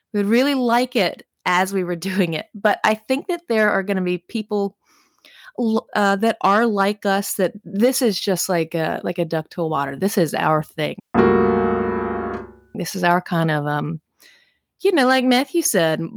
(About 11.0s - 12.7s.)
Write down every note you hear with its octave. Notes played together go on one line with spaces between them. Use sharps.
C#2 G2 A3 A#3 F#4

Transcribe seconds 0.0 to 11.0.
we would really like it as we were doing it. But I think that there are going to be people uh, that are like us. That this is just like a like a duck to water. This is our thing.